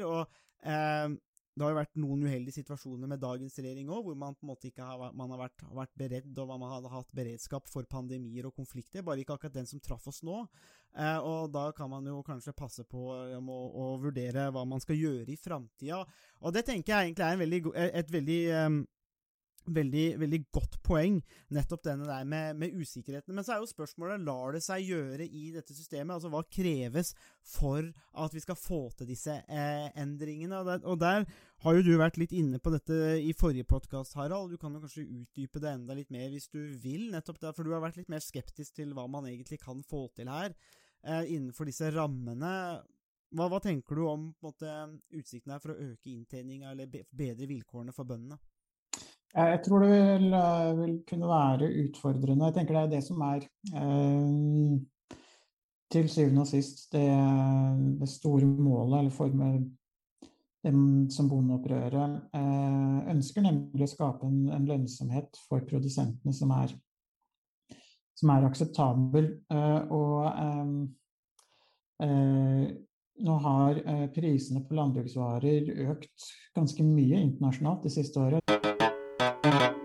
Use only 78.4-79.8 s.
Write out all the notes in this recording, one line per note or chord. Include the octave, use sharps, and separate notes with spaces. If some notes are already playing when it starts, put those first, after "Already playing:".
G#2
G#2
A2
B2
D3
C#3
B2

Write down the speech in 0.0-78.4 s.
og eh, det har jo vært noen uheldige situasjoner med dagens regjering òg, hvor man på en måte ikke har, har, vært, vært beredd og man har hatt beredskap for pandemier og konflikter, bare ikke akkurat den som traff oss nå. Eh, og da kan man jo kanskje passe på um, å, vurdere hva man skal gjøre i framtida. Og det tenker jeg egentlig er veldig, et veldig um, Veldig, veldig godt poeng, nettopp denne der med, med, usikkerheten. Men så er jo spørsmålet lar det seg gjøre i dette systemet? Altså hva kreves for at vi skal få til disse eh, endringene? Og der, og der, har jo du vært litt inne på dette i forrige podkast, Harald. Du kan jo kanskje utdype det enda litt mer hvis du vil, nettopp der, for du har vært litt mer skeptisk til hva man egentlig kan få til her eh, innenfor disse rammene. Hva, hva, tenker du om måte, utsiktene her for å øke inntjeninga eller bedre vilkårene for bøndene? Jeg tror det vil, eh, vil, kunne være utfordrende. Jeg tenker det er det som er eh, til syvende og sist det, det store målet, eller formen dem som bondeopprøret eh, ønsker, nemlig å skape en, en, lønnsomhet for produsentene som er, som er akseptabel. Eh, og eh, eh, nå har eh, prisene på landbruksvarer økt ganske mye internasjonalt de siste året.